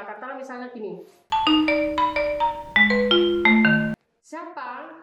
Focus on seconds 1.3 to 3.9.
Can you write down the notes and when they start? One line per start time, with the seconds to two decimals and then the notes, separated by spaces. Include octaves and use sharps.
1.32 A5
1.47 D#4
1.68 D5
1.98 B5
2.16 D5
2.40 A#5
2.76 G#3
2.90 B4
3.11 F4
3.45 A3
3.65 D#3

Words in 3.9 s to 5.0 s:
siapa